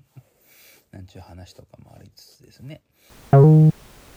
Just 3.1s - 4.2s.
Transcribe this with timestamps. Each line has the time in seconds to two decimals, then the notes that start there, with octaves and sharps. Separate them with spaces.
3.33 C#3
3.44 D#3